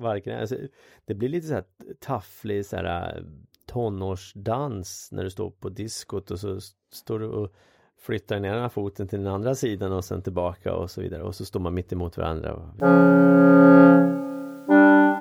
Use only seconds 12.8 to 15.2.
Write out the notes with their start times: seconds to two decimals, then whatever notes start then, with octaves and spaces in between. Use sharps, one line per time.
12.81 C#3 F3 C#4
14.69 G3 D4